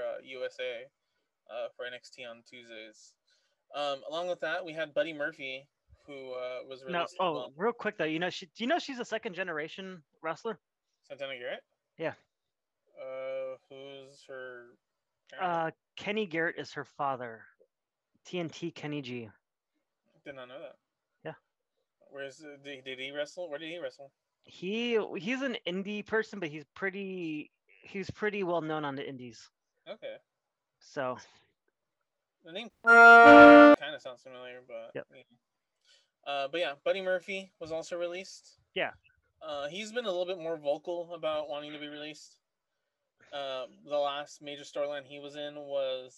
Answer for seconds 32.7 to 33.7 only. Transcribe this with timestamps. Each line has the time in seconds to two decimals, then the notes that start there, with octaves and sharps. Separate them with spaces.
32.87 A#3 F6
33.25 D4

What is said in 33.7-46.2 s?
kind of sounds familiar, but Yep. yeah. Uh, but yeah, Buddy Murphy was also released. Yeah. Uh, he's been a little bit more vocal about wanting to be released. Uh, the last major storyline he was in was